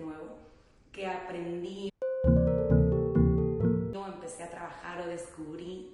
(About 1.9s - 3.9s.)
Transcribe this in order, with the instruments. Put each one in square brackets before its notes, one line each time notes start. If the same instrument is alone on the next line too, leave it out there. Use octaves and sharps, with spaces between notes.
[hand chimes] C5
[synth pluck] D2 C3 E3 A#3 [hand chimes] C5
[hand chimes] D5
A#4
A4
[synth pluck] D2 C3 E3 A#3 [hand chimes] A4
[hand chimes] G4
[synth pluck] D2 C3 E3 A#3 [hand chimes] G4
[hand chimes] A4
[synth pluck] A2 [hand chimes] A#4
[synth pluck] F3 A#3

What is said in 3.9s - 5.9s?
o empecé a trabajar o descubrí